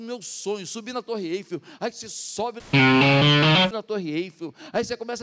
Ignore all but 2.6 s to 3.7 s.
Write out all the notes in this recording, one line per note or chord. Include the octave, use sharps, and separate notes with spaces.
C#3
C3
C#3
D3
D#3
F#3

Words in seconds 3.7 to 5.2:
na Torre Eiffel. Aí você começa